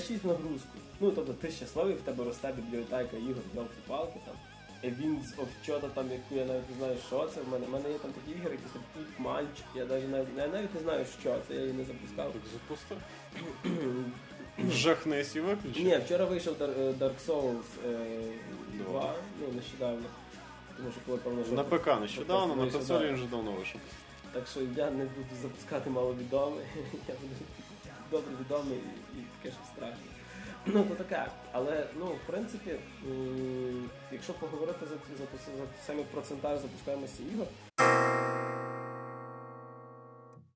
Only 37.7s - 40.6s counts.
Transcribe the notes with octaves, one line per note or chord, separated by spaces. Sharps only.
B2 A#3 C4 E4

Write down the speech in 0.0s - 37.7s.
5-6 нагрузку. Ну, тобто ти щасливий, в тебе росте бібліотека ігор, палки там. Winds of чого там, яку я навіть не знаю, що це. В мене, в мене є там такі ігри, якісь там Eat Munch, я навіть, навіть, я навіть не знаю, що це, я її не запускав. Так запусти. Жахнись і виключи. Ні, вчора вийшов е, Dark Souls е, 2, ну нещодавно. Тому що коли певно, що На ПК нещодавно, на консолі він вже давно вийшов. Так що я не буду запускати маловідомий. Я буду добре відомий і, таке що страшно. Ну, то таке. Але, ну, в принципі, якщо поговорити за, за, за, за самі процентаж запускаємості ігор,